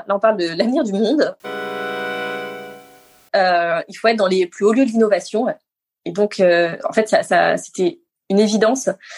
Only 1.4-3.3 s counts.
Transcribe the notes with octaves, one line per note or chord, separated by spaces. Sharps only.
C#3 G3 G#3 E4 B4 F#5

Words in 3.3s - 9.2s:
Euh, il faut être dans les plus hauts lieux de l'innovation. Et donc, en fait, ça, ça c'était une évidence